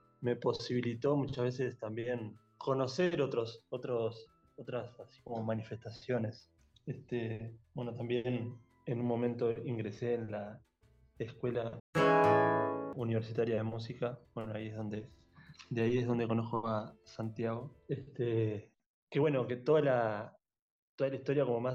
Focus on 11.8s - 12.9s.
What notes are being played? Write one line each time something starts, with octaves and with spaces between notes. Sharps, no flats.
E3 G#3 C#4 E4
A2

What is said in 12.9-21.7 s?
Universitaria de Música, bueno, ahí es donde, de ahí es donde conozco a Santiago. Este, que bueno, que toda la, toda la historia como más